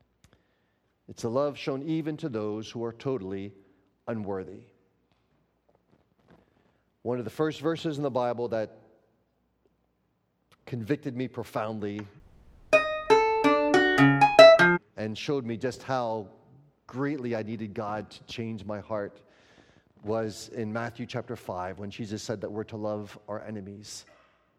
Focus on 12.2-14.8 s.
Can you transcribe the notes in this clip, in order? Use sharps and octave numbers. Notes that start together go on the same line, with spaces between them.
D#5
A4
D4
F#4
C#3
G#5
E5
F3